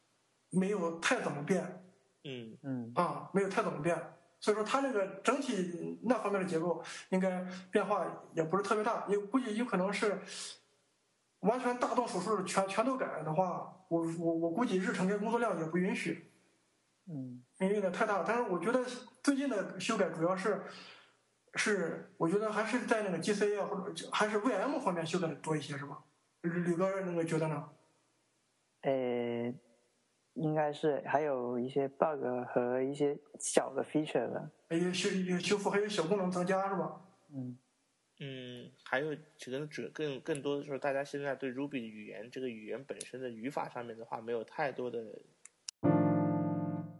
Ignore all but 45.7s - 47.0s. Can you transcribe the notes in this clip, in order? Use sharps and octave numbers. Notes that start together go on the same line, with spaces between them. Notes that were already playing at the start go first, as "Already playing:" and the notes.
A2 D#3 F3 D4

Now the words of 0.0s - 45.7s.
没有太怎么变嗯嗯啊，没有太怎么变。所以说它那个整体那方面的结构应该变化也不是特别大，也估计有可能是完全大动手术全全都改的话，我我我估计日程跟工作量也不允许，嗯因为有点太大了。但是我觉得最近的修改主要是 是我觉得还是在那个 GC 啊或者还是 VM 方面修改的多一些，是吧？吕吕哥那个觉得呢？呃，应该是还有一些 bug 和一些小的 feature 吧。还有修有修复，还有小功能增加，是吧？嗯 嗯，还有可能主更更多的就是大家现在对 Ruby 语言这个语言本身的语法上面的话，没有太多的